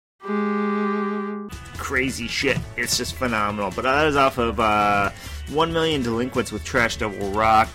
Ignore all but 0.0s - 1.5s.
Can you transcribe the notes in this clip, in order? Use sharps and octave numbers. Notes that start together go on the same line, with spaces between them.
G#3 G4